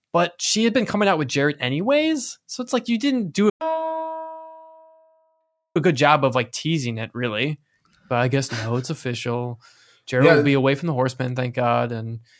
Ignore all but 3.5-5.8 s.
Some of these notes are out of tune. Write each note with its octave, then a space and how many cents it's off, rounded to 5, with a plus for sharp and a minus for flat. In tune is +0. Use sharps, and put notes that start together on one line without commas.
E4 -45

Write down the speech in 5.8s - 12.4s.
a good job of like teasing it, really. But I guess no, it's official. Jarrett Yeah. will be away from the Horsemen, thank God, and